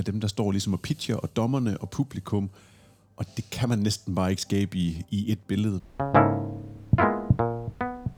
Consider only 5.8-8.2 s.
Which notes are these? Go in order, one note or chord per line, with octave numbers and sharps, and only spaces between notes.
C#3
G#2 C#3 A#3 E4 A4
G#3 A#3 B3 E4 F4
A#2
B3